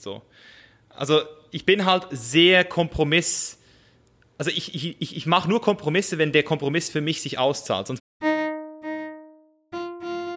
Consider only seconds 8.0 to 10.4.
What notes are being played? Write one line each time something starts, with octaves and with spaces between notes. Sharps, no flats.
D#4
D#4
F4
F4